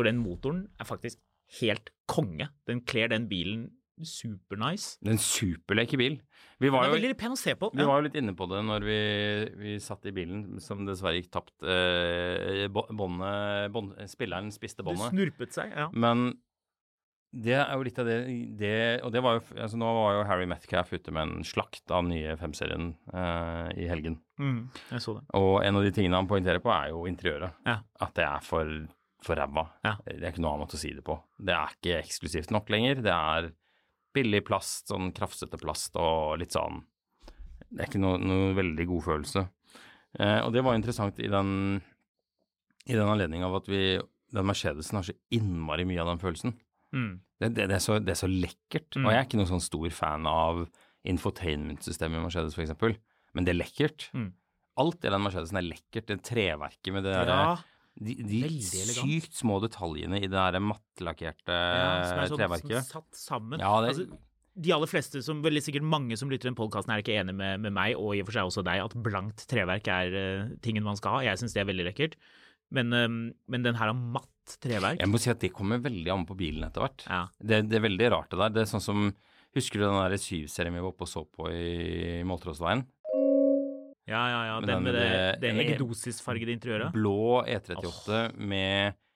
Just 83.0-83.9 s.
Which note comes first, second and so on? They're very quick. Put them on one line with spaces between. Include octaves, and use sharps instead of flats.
D#5 C5 C#4 C#5